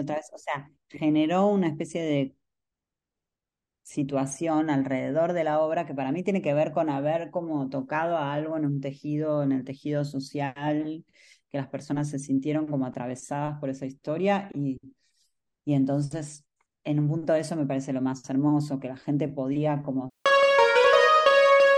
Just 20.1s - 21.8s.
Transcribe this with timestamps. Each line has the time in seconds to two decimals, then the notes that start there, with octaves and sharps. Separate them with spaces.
20.26 C#5
20.43 C#5
20.58 A#4
20.75 B4
20.84 C#5
20.93 D#5
21.26 C#5
21.60 C#5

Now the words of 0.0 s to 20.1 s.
otra vez. O sea, generó una especie de situación alrededor de la obra que para mí tiene que ver con haber como tocado a algo en un tejido, en el tejido social, que las personas se sintieron como atravesadas por esa historia y, y entonces en un punto de eso me parece lo más hermoso, que la gente podía como